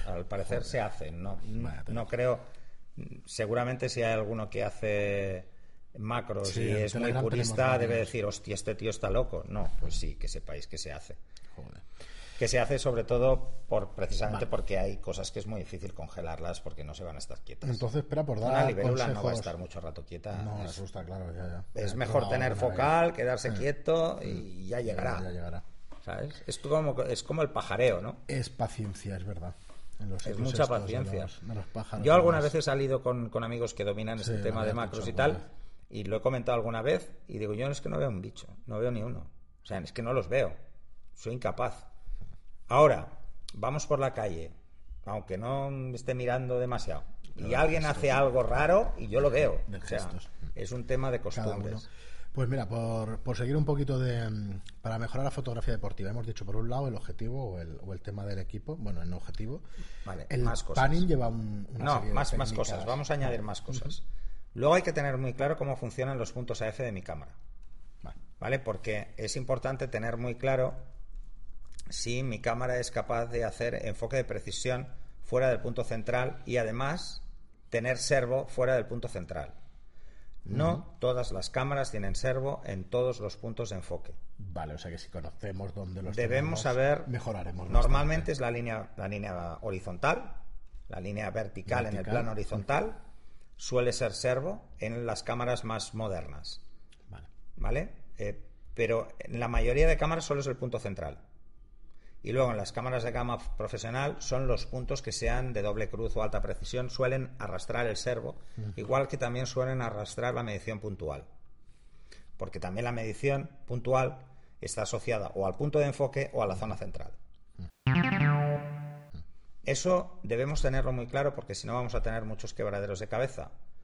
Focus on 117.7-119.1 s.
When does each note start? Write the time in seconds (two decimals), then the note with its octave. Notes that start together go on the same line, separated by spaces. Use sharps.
117.87 C3
117.95 F3
118.03 C4
118.12 G3
118.20 D3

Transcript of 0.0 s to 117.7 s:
Al parecer se hace. No, Vaya no creo. Seguramente si hay alguno que hace macros Sí, y es muy purista, debe decir, hostia, este tío está loco. No, pues sí, que sepáis que se hace. Joder. Que se hace sobre todo por precisamente Vale. porque hay cosas que es muy difícil congelarlas porque no se van a estar quietas. Entonces, espera, por dar Una libélula no va a estar mucho rato quieta. No, es, eso está claro, ya, ya. es Ya, mejor tener alguna focal, vez. quedarse quieto y ya llegará. Ya llegará. ¿Sabes? Es como, es como el pajareo, ¿no? Es paciencia, es verdad. En los Es mucha de paciencia. los- de los pájaros, Yo algunas veces he salido con, con amigos que dominan Sí, este tema de macros y tal, vez. y lo he comentado alguna vez, y digo, yo es que no veo un bicho, no veo ni uno. O sea, es que no los veo. Soy incapaz. Ahora, vamos por la calle, aunque no esté mirando demasiado, y alguien hace algo raro y yo lo veo. De O sea, gestos. es un tema de costumbres. Pues mira, por, por seguir un poquito de... Para mejorar la fotografía deportiva, hemos dicho por un lado el objetivo o el, o el tema del equipo. Bueno, el objetivo. Vale, el más cosas. panning lleva un, una No, serie de más, más técnicas. cosas. Vamos a añadir más cosas. Luego hay que tener muy claro cómo funcionan los puntos AF de mi cámara. Vale. ¿Vale? Porque es importante tener muy claro si mi cámara es capaz de hacer enfoque de precisión fuera del punto central y además tener servo fuera del punto central. No todas las cámaras tienen servo en todos los puntos de enfoque. Vale, o sea que si conocemos dónde los Debemos tenemos, saber. Mejoraremos. Normalmente bastante. es la línea, la línea horizontal, la línea vertical, en el plano horizontal. Suele ser servo en las cámaras más modernas. Vale. ¿Vale? Eh, pero en la mayoría de cámaras solo es el punto central. Y luego en las cámaras de gama profesional son los puntos que sean de doble cruz o alta precisión, suelen arrastrar el servo, igual que también suelen arrastrar la medición puntual. Porque también la medición puntual está asociada o al punto de enfoque o a la zona central.